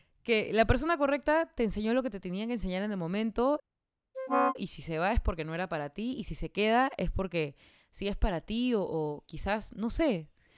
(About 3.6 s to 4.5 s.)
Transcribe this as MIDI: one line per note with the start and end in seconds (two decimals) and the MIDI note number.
4.16 4.29 72
4.30 4.48 59
4.30 4.48 61
4.30 4.51 84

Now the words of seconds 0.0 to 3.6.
que la persona correcta te enseñó lo que te tenían que enseñar en el momento